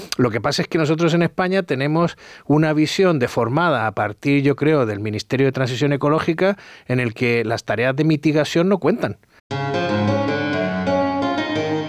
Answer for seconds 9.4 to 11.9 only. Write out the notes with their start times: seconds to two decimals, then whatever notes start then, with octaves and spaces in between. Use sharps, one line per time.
9.51 C#3
9.74 F3
9.89 G#2
10.07 C#4
10.28 D3
10.53 F#2
10.87 C#4
11.22 F4
11.38 D#4
11.55 D#3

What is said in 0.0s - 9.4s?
lo que pasa es que nosotros en España tenemos una visión deformada a partir, yo creo, del Ministerio de Transición Ecológica, en el que las tareas de mitigación no cuentan.